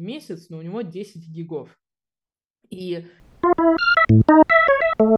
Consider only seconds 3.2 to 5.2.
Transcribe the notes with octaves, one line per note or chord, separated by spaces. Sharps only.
F4
E4
F6
E5
A2
D#4
E5
C#5
E5
A3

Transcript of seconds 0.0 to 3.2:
месяц, но у него 10 гигов. И,